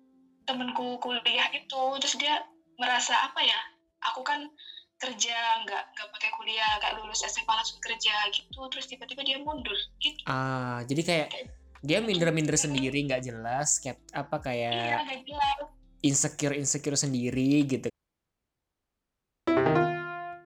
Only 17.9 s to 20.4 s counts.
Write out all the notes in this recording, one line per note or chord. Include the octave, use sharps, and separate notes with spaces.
E4
C3
D#3
F4